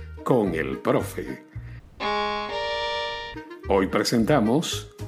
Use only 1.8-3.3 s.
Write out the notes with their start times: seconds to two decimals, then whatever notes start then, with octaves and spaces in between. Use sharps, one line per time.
2.00 G#3 C#6
2.50 A#4 D5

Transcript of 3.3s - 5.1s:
Hoy presentamos